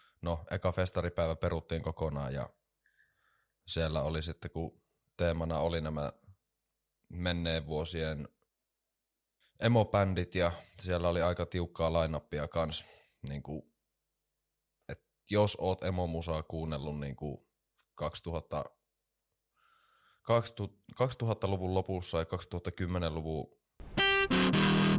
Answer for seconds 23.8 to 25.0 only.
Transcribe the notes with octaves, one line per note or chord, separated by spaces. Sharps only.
G4
F#3 C4
D#3 G3